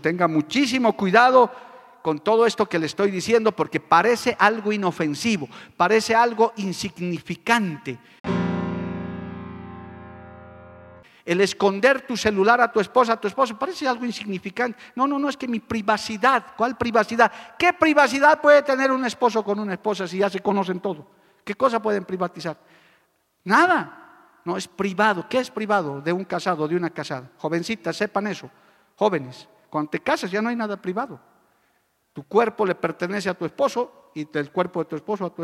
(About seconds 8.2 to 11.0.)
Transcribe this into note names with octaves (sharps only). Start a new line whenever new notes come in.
F2 A#2 G3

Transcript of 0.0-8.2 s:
Tenga muchísimo cuidado con todo esto que le estoy diciendo porque parece algo inofensivo, parece algo insignificante.